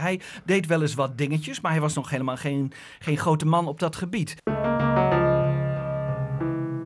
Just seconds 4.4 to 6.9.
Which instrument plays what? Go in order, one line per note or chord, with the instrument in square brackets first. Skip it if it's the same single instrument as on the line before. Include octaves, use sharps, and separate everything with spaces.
[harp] C#2 [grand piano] A3
[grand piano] A#3
[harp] C#2 [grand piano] A#3
[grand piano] F#3
[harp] C#2 [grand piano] F3
[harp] C#2
C#2
C3
[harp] C3 [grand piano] E3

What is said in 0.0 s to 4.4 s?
Hij deed wel eens wat dingetjes, maar hij was nog helemaal geen, geen grote man op dat gebied.